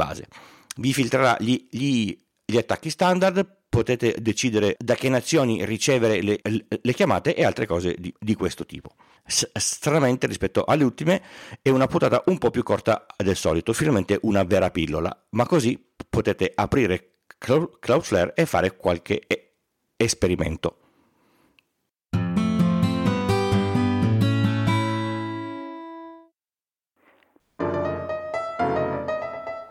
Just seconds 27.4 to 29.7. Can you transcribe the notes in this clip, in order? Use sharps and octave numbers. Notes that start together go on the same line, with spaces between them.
F#1 F#2 D3 F3 A3 D5
D5
D#5
D#5
E5
F1 E2 C#3 F#3 A3 F5
D#5
D5
D#5
E5
E5
E5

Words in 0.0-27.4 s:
base. Vi filtrerà gli, gli, gli, attacchi standard, potete decidere da che nazioni ricevere le, le chiamate e altre cose di, di questo tipo. S- stranamente rispetto alle ultime è una puntata un po' più corta del solito, finalmente una vera pillola, ma così potete aprire Cloudflare e fare qualche esperimento.